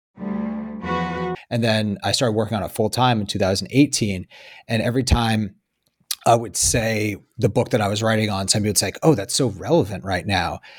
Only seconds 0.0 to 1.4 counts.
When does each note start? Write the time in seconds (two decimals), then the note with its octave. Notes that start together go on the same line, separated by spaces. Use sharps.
0.19 D2 G3
0.81 E2 F3 F#4 B4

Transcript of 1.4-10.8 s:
And then I started working on it full time in 2018. And every time I would say the book that I was writing on, somebody would say, Oh, that's so relevant right now.